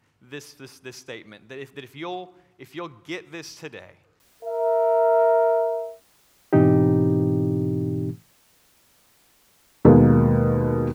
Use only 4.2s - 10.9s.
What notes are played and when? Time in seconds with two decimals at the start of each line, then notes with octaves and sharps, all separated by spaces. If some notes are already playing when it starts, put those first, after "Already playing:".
4.42 A#4 E5
6.53 G#2 B2 E3 C4 D#4 G4
9.85 D#2 B2 G#3 A#3